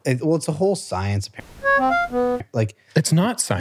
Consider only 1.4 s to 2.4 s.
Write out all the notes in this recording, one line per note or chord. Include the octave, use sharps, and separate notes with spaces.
C#5
C4
F5
B3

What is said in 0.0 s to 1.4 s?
It, well, it's a whole science.